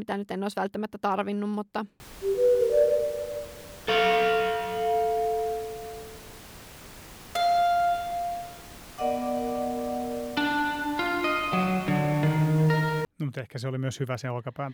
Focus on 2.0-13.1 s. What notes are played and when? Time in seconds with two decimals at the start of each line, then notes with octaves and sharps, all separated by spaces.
2.22 G4
2.36 B4
2.59 A#4
2.71 D5
3.88 A4 F5
7.35 F5
8.98 B3 A#4 D5 D#5 F#5 D6
10.37 D4
10.99 F4
11.24 D#5
11.53 F#3
11.88 D3
12.23 D#3
12.70 A#4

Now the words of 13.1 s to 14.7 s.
No, mutta ehkä se oli myös hyvä sen olkapään